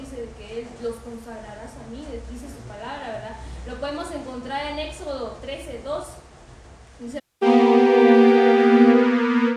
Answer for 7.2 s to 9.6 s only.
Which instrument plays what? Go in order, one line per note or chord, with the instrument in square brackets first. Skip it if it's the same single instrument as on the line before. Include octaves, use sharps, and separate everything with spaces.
[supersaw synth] A#3 B3 [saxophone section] G4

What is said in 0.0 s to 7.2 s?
dice que Él los consagrarás a mí, dice su palabra, ¿verdad? Lo podemos encontrar en Éxodo 13, 2. Dice